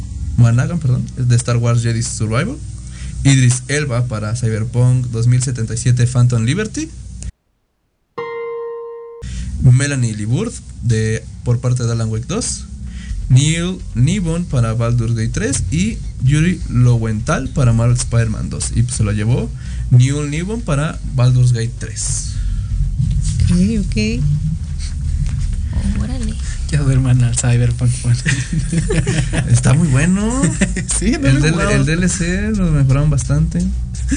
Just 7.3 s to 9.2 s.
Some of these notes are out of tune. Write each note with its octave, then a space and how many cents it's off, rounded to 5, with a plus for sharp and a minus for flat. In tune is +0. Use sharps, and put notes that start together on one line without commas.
A#4 +0 C6 -5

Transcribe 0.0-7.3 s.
Managan, perdón, de Star Wars Jedi Survival, Idris Elba para Cyberpunk 2077 Phantom Liberty,